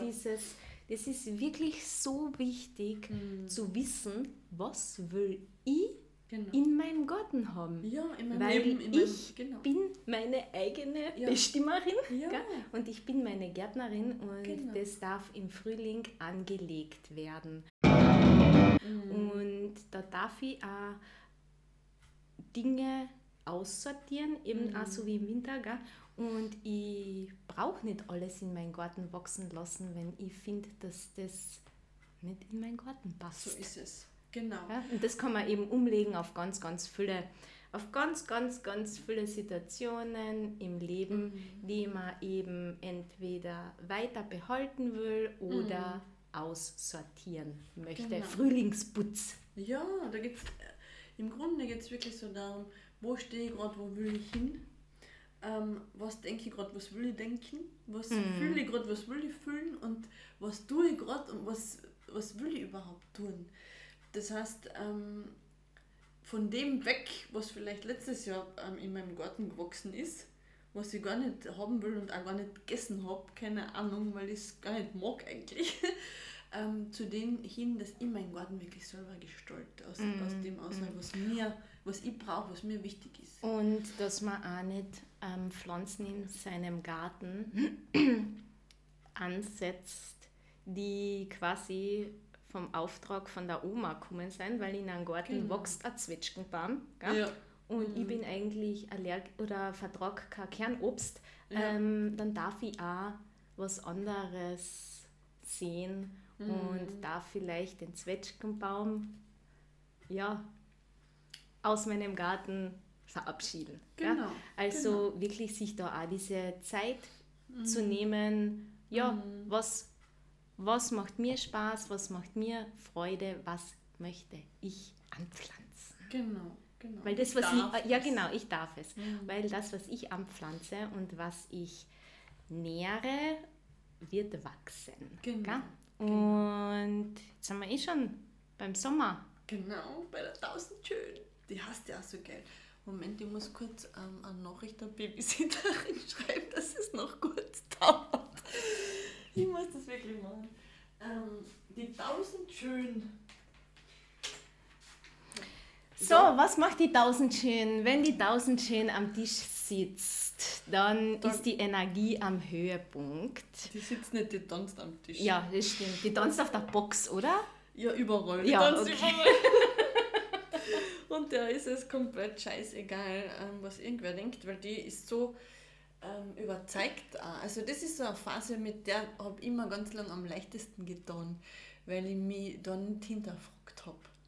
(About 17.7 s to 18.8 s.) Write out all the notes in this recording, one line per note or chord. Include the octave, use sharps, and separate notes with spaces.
G1 C2 C#3
E2 B2 F#3
B1
D#2 F#3
C#2
G2 B2 D3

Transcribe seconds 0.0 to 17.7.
dieses, das ist wirklich so wichtig mhm. zu wissen, was will ich genau. in meinem Garten haben. Ja, in meinem Weil Leben. Ich meinem, genau. bin meine eigene ja. Bestimmerin ja. und ich bin meine Gärtnerin und genau. das darf im Frühling angelegt werden.